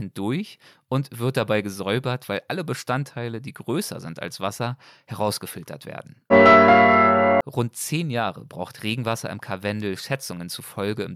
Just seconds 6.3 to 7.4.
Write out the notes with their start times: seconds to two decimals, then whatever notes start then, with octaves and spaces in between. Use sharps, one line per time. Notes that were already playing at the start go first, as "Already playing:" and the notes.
Already playing: G2 G3 A#3 C#5 E5
6.46 E5
6.68 F5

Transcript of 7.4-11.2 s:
Rund zehn Jahre braucht Regenwasser im Karwendel Schätzungen zufolge im